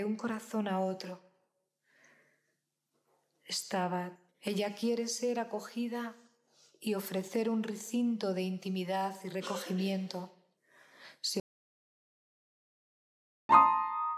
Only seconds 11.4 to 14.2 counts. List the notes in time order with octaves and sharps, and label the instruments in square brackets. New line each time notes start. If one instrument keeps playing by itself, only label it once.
[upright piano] A5 A#5 C6 D#6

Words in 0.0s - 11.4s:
un corazón a otro. Estaba, ella quiere ser acogida y ofrecer un recinto de intimidad y recogimiento. Se